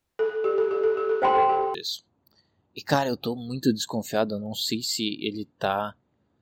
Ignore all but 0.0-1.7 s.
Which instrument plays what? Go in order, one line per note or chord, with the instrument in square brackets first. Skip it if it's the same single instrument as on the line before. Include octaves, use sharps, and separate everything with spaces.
[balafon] A4
G4
A4
G4
A4
G4
A4
[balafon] G4 [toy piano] C5 G5 C6
[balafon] A4
G4